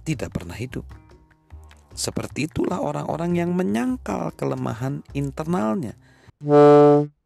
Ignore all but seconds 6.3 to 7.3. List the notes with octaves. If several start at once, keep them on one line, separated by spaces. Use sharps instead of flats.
D3